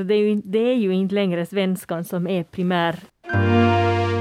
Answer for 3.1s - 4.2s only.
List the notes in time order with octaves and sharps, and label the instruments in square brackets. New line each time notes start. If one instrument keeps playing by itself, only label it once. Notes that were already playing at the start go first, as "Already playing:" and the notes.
[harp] G2 G6 [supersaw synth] A#3 [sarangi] F4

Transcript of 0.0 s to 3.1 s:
att det är, ju, inte- det är ju inte längre svenskan som är primär